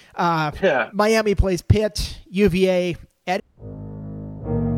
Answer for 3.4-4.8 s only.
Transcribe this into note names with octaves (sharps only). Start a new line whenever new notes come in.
G#1
B1 A2 D#3 A#3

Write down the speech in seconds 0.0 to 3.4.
Uh, yeah. Miami plays Pitt, UVA, at